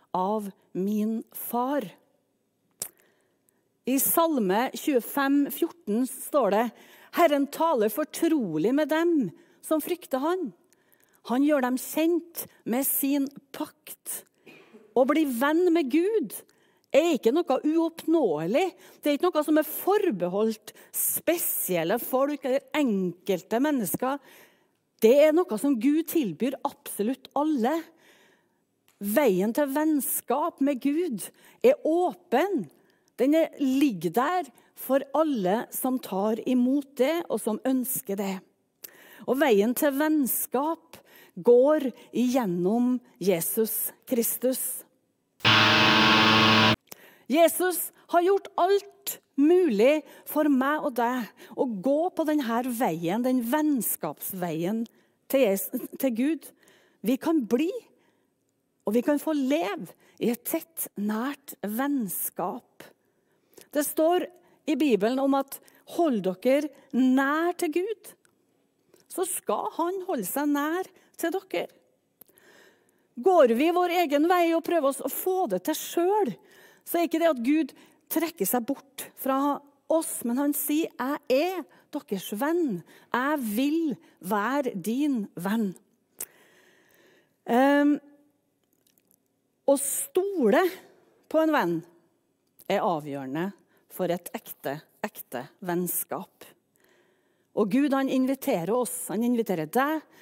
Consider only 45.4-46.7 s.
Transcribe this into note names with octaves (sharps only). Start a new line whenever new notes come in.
A2 D#3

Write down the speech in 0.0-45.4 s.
av min far. I Salme 25, 14 står det Herren taler fortrolig med dem som frykter han. Han gjør dem kjent med sin pakt. Å bli venn med Gud er ikke noe uoppnåelig. Det er ikke noe som er forbeholdt spesielle folk eller enkelte mennesker. Det er noe som Gud tilbyr absolutt alle. Veien til vennskap med Gud er åpen. Den ligger der for alle som tar imot det, og som ønsker det. Og veien til vennskap går igjennom Jesus Kristus.